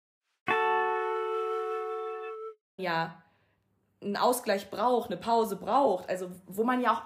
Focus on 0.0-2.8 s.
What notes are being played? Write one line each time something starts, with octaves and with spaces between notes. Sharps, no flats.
F#4 A4 A5